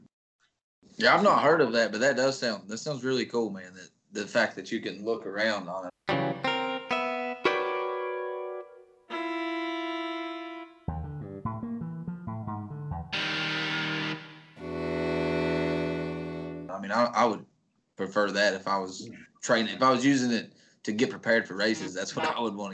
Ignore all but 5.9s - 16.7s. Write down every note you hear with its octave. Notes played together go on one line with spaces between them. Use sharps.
C#3 E3 F#3 G3
C4 A#4
B3 E5
F#4 A#4 B4 C#5 D5 G5
E4 F4
D#2
D3
G2
A2
A#3
E3
F3
A2
G#2
D3
E2
D#3 G3
E2 D4 F#4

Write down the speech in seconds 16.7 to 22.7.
I mean, I, I would prefer that if I was training. If I was using it to get prepared for races, that's what I would want